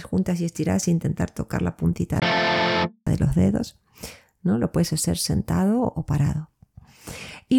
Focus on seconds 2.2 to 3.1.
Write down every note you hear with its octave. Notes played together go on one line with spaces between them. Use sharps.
F3 A3